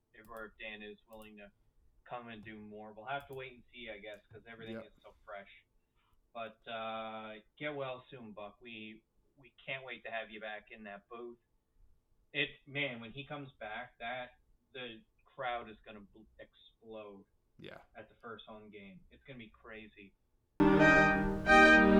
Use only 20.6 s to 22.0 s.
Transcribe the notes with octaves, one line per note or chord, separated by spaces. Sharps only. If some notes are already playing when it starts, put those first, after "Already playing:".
Already playing: D#3 G3 D4
D#5 G5
G3 A#3 D#4 D#5 G5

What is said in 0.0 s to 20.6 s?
if or if Dan is willing to come and do more. We'll have to wait and see, I guess, because everything yep. is so fresh. But uh, get well soon, Buck. We we can't wait to have you back in that booth. It man, when he comes back, that the crowd is going to explode. Yeah. At the first home game, it's going to be crazy.